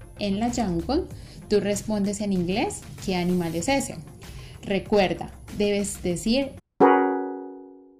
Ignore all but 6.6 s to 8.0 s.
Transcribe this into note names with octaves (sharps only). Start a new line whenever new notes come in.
C#4 F#4 G#4 A#4 B4